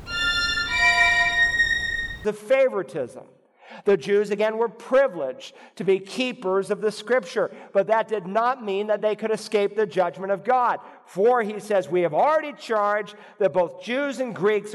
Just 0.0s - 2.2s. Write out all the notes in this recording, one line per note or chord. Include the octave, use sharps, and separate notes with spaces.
F6 A6
F5 B5 A#6 D7
A#6